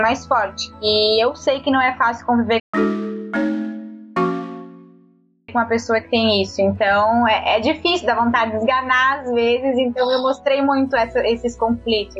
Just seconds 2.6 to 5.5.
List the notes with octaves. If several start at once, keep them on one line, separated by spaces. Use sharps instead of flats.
G#3 D4 E4 F#4 A4
A3 C4 D#4 C#5
F3 A#3 C#4 F#4 F5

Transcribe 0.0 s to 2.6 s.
mais forte. E eu sei que não é fácil conviver